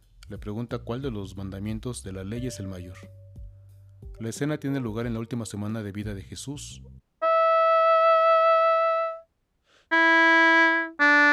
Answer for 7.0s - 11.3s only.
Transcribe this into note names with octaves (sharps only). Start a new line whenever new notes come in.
E5
E4
D4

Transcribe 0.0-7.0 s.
le pregunta cuál de los mandamientos de la ley es el mayor. La escena tiene lugar en la última semana de vida de Jesús